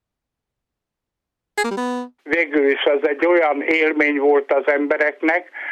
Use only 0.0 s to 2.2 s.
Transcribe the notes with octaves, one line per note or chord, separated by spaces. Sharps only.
G#4
A#3
G3
B3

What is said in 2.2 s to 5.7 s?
végül is az egy olyan élmény volt az embereknek.